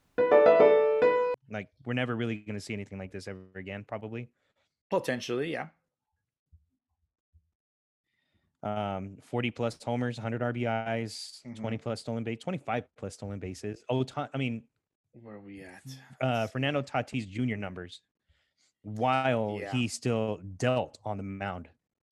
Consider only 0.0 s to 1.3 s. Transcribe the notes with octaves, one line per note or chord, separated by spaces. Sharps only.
B4
A4 D5
B4 E5
A4 D5
B4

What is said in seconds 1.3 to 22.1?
Like we're never really going to see anything like this ever again, probably. Potentially, yeah. Um, 40 plus homers, 100 RBIs, Mhm. 20 plus stolen base, 25 plus stolen bases. Ohtani, I mean, Where are we at? uh, Fernando Tatis Jr. numbers while Yeah. he still dealt on the mound.